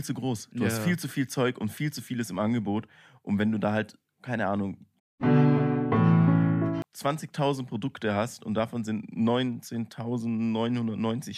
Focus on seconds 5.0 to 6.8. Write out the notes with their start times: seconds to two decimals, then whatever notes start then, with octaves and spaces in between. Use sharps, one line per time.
5.22 B2 D3
5.57 B2
5.92 A2 E3
6.27 C#4
6.61 E4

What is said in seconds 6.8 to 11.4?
20.000 Produkte hast und davon sind 19.990